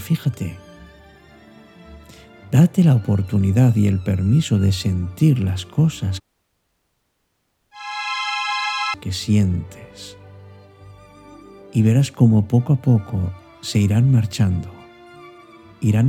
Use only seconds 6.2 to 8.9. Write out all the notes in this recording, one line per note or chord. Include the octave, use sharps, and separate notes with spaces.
G#5 C6 E6